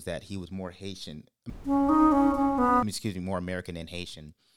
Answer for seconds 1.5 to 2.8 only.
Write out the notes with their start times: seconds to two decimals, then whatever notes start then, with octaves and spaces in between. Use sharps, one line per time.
1.66 C#4
1.89 D#4
2.12 C#4
2.35 C#4
2.58 B3